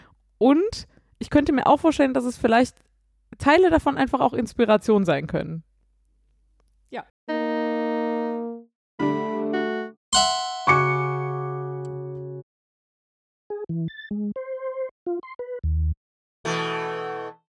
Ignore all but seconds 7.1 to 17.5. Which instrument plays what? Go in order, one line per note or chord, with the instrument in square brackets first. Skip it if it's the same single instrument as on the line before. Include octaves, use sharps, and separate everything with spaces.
[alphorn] A#3 [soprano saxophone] D#4
[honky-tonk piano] D3 G3 D4 [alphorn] A3 [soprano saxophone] B5
[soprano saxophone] F#4
[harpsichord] E5 F#5 C6
[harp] C#3 F#4 [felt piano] C#6 D6 C#7
[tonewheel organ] G#4
E3
A6
G#3
C5
F4
C6
B4
D#2
[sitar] B2 E3 A3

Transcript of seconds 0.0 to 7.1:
Und ich könnte mir auch vorstellen, dass es vielleicht Teile davon einfach auch Inspiration sein können. Ja.